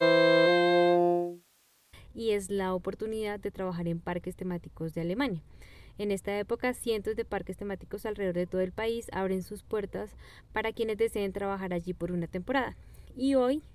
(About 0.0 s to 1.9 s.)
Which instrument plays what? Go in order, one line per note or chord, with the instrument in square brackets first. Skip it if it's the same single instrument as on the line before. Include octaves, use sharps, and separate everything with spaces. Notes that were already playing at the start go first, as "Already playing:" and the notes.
Already playing: [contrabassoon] E3 [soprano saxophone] C5
[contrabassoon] F3